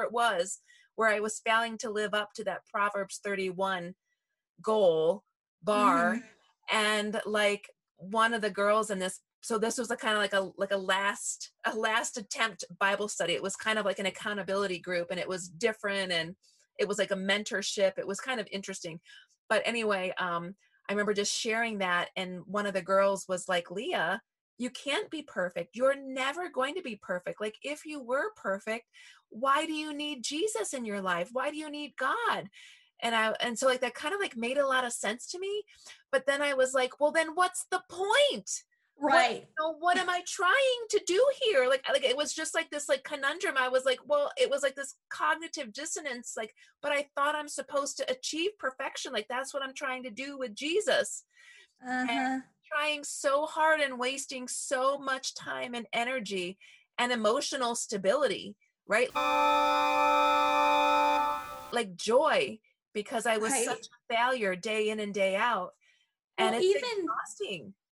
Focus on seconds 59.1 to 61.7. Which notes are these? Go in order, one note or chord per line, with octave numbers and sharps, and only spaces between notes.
C4 D4 D6 D#6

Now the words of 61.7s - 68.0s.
Like joy because i was Right. such a failure day in and day out. And Well, it's even exhausting